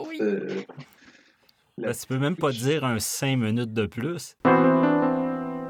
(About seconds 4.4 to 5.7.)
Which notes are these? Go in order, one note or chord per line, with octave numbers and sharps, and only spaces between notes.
E3 B3 C4 F#4 C5
C4
D4
C4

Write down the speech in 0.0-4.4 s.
Ah oui. Tu peux même pas dire un 5 minutes de plus.